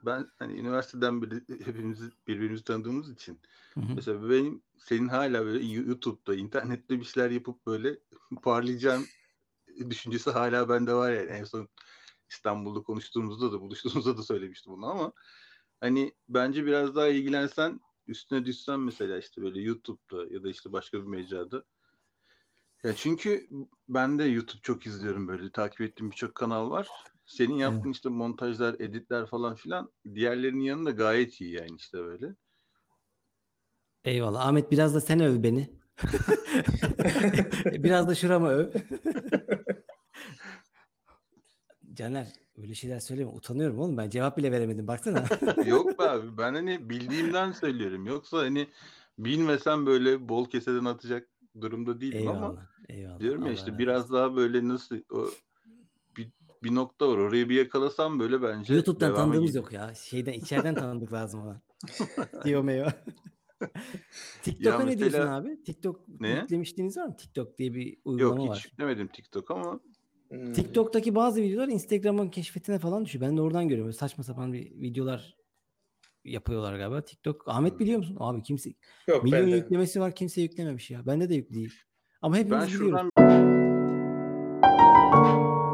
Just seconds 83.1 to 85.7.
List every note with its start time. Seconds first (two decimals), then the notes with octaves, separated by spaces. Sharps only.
83.16 D3 F#3 B3 E5
84.63 G5
84.79 A#5
84.95 B5
85.12 D3 A#3 C#6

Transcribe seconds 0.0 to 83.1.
ben hani üniversiteden beri hepimiz birbirimizi tanıdığımız için Hı hı. mesela benim senin hala böyle YouTube'da internette bir şeyler yapıp böyle parlayacağın düşüncesi hala bende var yani en son İstanbul'da konuştuğumuzda da buluştuğumuzda da söylemiştim bunu ama hani bence biraz daha ilgilensen üstüne düşsen mesela işte böyle YouTube'da ya da işte başka bir mecrada ya çünkü ben de YouTube çok izliyorum böyle takip ettiğim birçok kanal var. Senin yaptığın işte montajlar, editler falan filan diğerlerinin yanında gayet iyi yani işte böyle. Eyvallah. Ahmet biraz da sen öv beni. biraz da şuramı öv. Caner öyle şeyler söyleme. Utanıyorum oğlum ben. Cevap bile veremedim. Baksana. Yok be abi ben hani bildiğimden söylüyorum. Yoksa hani bilmesem böyle bol keseden atacak durumda değilim ama eyvallah. Eyvallah. diyorum ya Allah işte razı biraz daha böyle nasıl o bir, bir nokta var. Orayı bir yakalasam böyle bence YouTube'dan tanıdığımız gelir. yok ya. Şeyden içeriden tanıdık lazım ona. Diyor Meyve. TikTok'a ne mesela- diyorsun abi? TikTok Ne? yüklemiştiniz var mı? TikTok diye bir uygulama Yok var. hiç yüklemedim TikTok ama Hmm. TikTok'taki bazı videolar Instagram'ın keşfetine falan düşüyor. Ben de oradan görüyorum. Böyle saçma sapan bir videolar yapıyorlar galiba. TikTok. Ahmet biliyor musun? Abi kimse Yok milyon ben de. yüklemesi var kimse yüklememiş ya. Bende de yüklü değil. Ama hepimiz ben biliyoruz şuradan